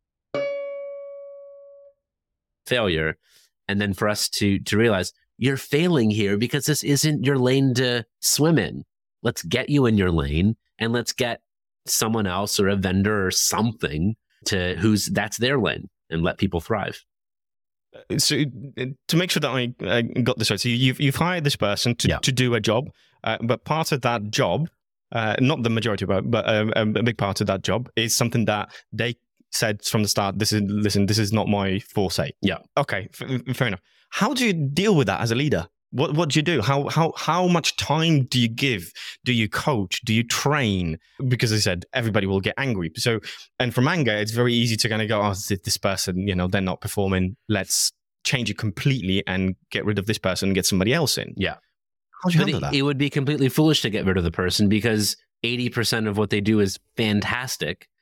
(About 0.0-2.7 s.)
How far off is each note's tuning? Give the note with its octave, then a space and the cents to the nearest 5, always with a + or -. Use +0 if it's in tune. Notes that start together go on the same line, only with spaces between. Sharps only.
C#5 +25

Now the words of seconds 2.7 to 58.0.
failure. And then for us to, to realize you're failing here because this isn't your lane to swim in. Let's get you in your lane and let's get someone else or a vendor or something to who's that's their lane and let people thrive. So uh, to make sure that I, I got this right, so you've you've hired this person to, yeah. to do a job, uh, but part of that job, uh, not the majority, but but um, um, a big part of that job is something that they said from the start. This is listen, this is not my forte. Yeah. Okay, f- fair enough. How do you deal with that as a leader? What what do you do? How how how much time do you give? Do you coach? Do you train? Because I said everybody will get angry. So and from anger, it's very easy to kind of go, oh, this person, you know, they're not performing. Let's change it completely and get rid of this person and get somebody else in. Yeah. How do you handle it, that? It would be completely foolish to get rid of the person because eighty percent of what they do is fantastic.